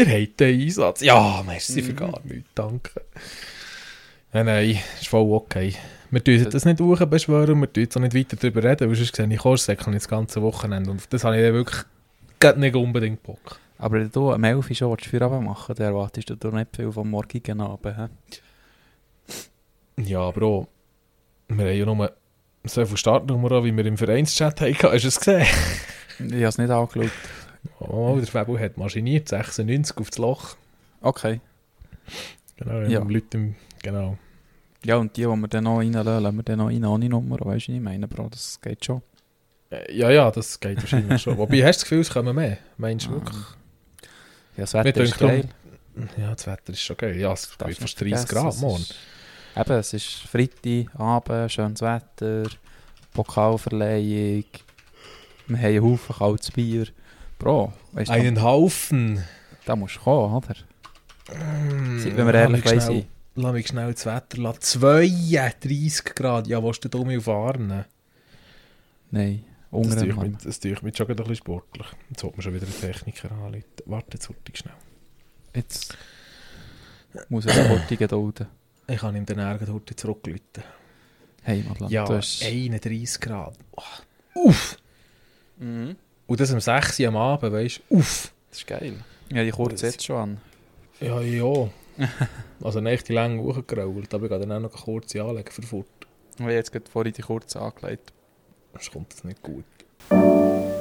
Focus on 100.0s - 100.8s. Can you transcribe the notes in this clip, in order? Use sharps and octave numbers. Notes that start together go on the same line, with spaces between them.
G2 F#3 A3 D5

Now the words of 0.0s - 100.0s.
Ihr habt den Einsatz. Ja, merci für gar nichts, danke. Ja, nein, ist voll okay. Wir tun das nicht beschwören, wir tun jetzt auch nicht weiter darüber reden, weil sonst sehe ich Korssäckchen das ganze Wochenende und das habe ich dann wirklich nicht unbedingt Bock. Aber wenn du am 11 Uhr schon für Abend machen dann erwartest du doch nicht viel vom morgigen Abend. hä? Ja, auch, wir haben ja nur so viel Startnummer, wie wir im Vereinschat hatten. Hast du es gesehen? Ich habe es nicht angeschaut. Oh, der Fabio hat maschiniert, 96 auf das Loch. Okay. Genau, Ja. ja. Leute im, genau. Ja, und die, die wir dann noch reinlassen, lassen wir dann noch rein ohne Nummer. Weißt du, ich meine, Bro? Das geht schon. Äh, Ja, ja, das geht wahrscheinlich schon. Wobei, hast du das Gefühl, es kommen mehr? Meinst du Ah. wirklich? Ja, das Wetter ist geil. Ja, das Wetter ist schon geil. Ja, es wird fast nicht 30 vergessen, Grad morgen. ist- Eben, es ist Freitag, Abend, schönes Wetter, Pokalverleihung, wir haben einen Haufen kaltes Bier. Bro, weißt du, Einen Haufen. da musst du kommen, oder? Mm, Wenn wir ehrlich sein. Lass mich schnell das Wetter lassen. 32 Grad. Ja, willst du dumm auf Arne? Nein, Das unter tue ich dem mit, das tue ich mit schon ein bisschen sportlich. Jetzt sollte man schon wieder einen Techniker anrufen. Warte, jetzt hurtig schnell. Jetzt muss ich sofort gedulden. Ich kann ihm den Ärger heute zurückrufen. Hey, Madeleine, Ja, du hast... 31 Grad. Oh, Uff! Mhm. Und das um 6 Uhr am Abend, weißt du? Uff! Das ist geil. Ja, die kurz jetzt schon an. Ja, ja. also nicht die lange hochgerault, aber ich gehe dann auch noch eine kurze anlegen für fort. Ich habe jetzt gerade vorhin die kurz angelegt. Sonst kommt das nicht gut.